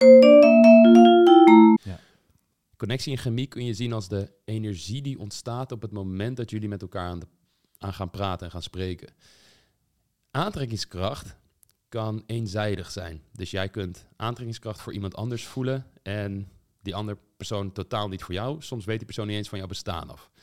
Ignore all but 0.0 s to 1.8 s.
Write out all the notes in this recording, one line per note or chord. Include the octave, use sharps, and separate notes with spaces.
A#3 C5
D4 D5
A#3 E5
A#3 E5
F4
F5
F4
E4 G5
A3 A#5